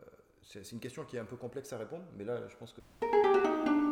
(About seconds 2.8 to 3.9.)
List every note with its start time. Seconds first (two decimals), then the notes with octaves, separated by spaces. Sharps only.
3.02 A#4
3.13 G#4
3.24 G4
3.34 F#4
3.44 D#4
3.66 D4